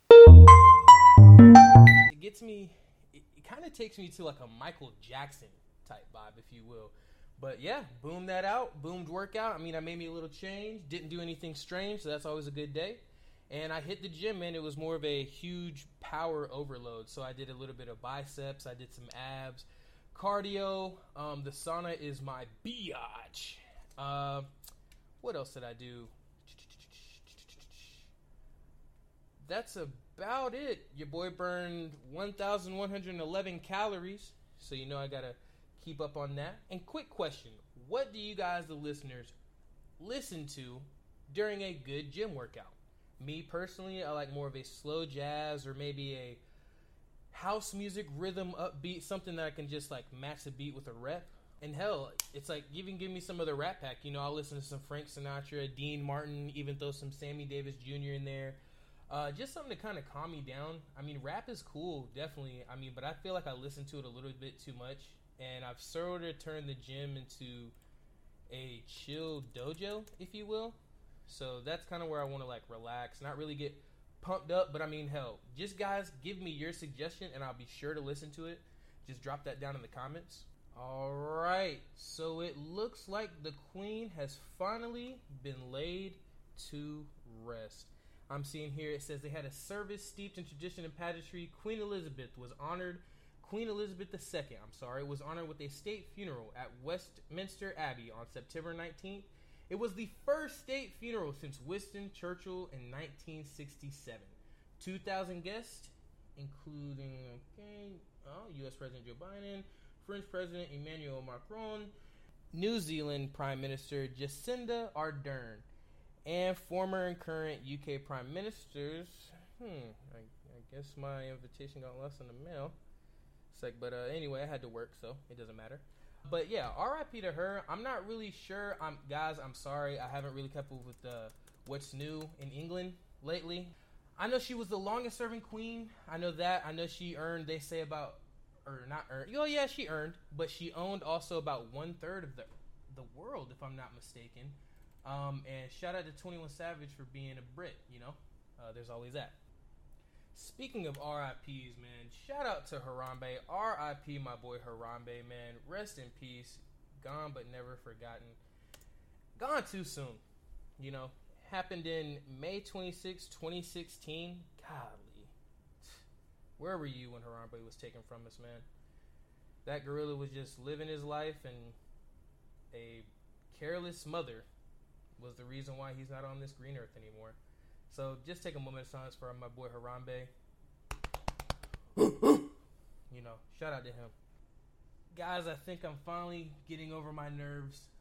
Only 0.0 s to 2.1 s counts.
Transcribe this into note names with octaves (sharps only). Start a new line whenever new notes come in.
A#4
E2
C6
B5
G#2
A#3
G5
A#2
B6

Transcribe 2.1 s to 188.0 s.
It gets me, it, it kind of takes me to like a Michael Jackson type vibe, if you will. But yeah, boomed that out, boomed workout. I mean, I made me a little change, didn't do anything strange, so that's always a good day. And I hit the gym, and It was more of a huge power overload. So I did a little bit of biceps, I did some abs, cardio. Um, the sauna is my biatch. Uh, what else did I do? That's about it. Your boy burned 1,111 calories. So you know I gotta keep up on that. And quick question What do you guys, the listeners, listen to during a good gym workout? Me personally, I like more of a slow jazz or maybe a house music rhythm upbeat, something that I can just like match the beat with a rep. And hell, it's like even give me some of the Rat Pack. You know, I'll listen to some Frank Sinatra, Dean Martin, even throw some Sammy Davis Jr. in there. Uh, just something to kind of calm me down. I mean, rap is cool, definitely. I mean, but I feel like I listen to it a little bit too much, and I've sort of turned the gym into a chill dojo, if you will. So that's kind of where I want to like relax, not really get pumped up, but I mean, hell, just guys, give me your suggestion, and I'll be sure to listen to it. Just drop that down in the comments. All right, so it looks like the Queen has finally been laid to rest. I'm seeing here it says they had a service steeped in tradition and pageantry. Queen Elizabeth was honored. Queen Elizabeth II, I'm sorry, was honored with a state funeral at Westminster Abbey on September 19th. It was the first state funeral since Winston Churchill in 1967. 2,000 guests, including okay, oh, U.S. President Joe Biden, French President Emmanuel Macron, New Zealand Prime Minister Jacinda Ardern, and former and current UK Prime Ministers. Hmm, I, I guess my invitation got lost in the mail. Like, but uh, anyway, I had to work, so it doesn't matter. But yeah, R.I.P. to her. I'm not really sure. I'm guys. I'm sorry. I haven't really kept up with uh, what's new in England lately. I know she was the longest serving queen. I know that. I know she earned. They say about or not earned. Oh yeah, she earned, but she owned also about one third of the the world, if I'm not mistaken. Um, and shout out to Twenty One Savage for being a Brit. You know, uh, there's always that. Speaking of RIPs, man, shout out to Harambe. RIP, my boy Harambe, man. Rest in peace. Gone but never forgotten. Gone too soon. You know, happened in May 26, 2016. Golly. Where were you when Harambe was taken from us, man? That gorilla was just living his life, and a careless mother was the reason why he's not on this green earth anymore. So just take a moment of silence for my boy Harambe. you know, shout out to him. Guys, I think I'm finally getting over my nerves.